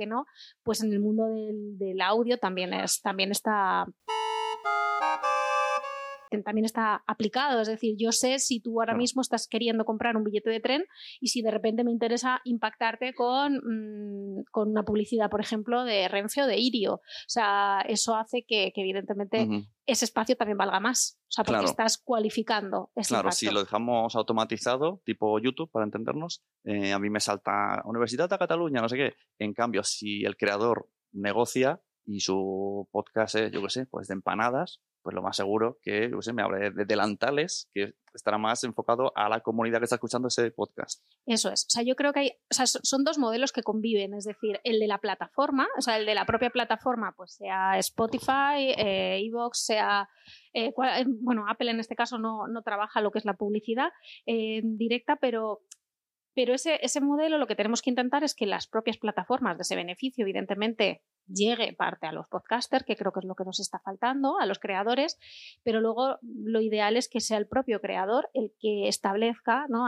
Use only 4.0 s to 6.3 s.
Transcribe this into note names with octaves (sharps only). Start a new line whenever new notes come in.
A4 A#5 B5
G#4 F5
D#4 C#5 G5 G#5
C5 D5 G#5 D6
C#5